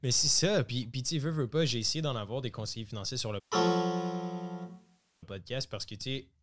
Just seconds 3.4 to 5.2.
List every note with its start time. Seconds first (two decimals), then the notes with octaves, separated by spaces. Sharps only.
3.52 F3 F#3 F4 A4 B5